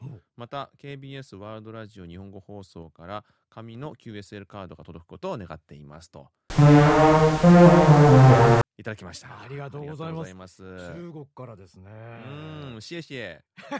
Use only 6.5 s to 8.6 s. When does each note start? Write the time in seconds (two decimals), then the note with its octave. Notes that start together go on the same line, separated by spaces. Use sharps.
6.58 D3
6.86 D#3
7.43 F3
7.66 D#3
7.87 D3
8.09 C3
8.30 A#2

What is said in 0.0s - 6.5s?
おまた KBS ワールドラジオ日本語放送から紙の QSL カードが届くことを願っていますと